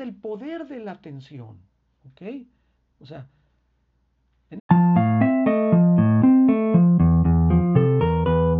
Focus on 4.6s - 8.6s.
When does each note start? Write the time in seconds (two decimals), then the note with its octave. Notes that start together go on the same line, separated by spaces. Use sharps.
4.71 F3 A5
4.96 A2 F5
5.21 C4 E5
5.46 A3 D#5
5.72 F3
5.98 A2
6.23 C4
6.49 A3
6.74 F3
7.00 E2
7.25 E2
7.50 F3
7.75 C3 A4
8.01 E2 A#4
8.26 E2 B4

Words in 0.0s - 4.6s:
del poder de la atención. ¿Ok? O sea, en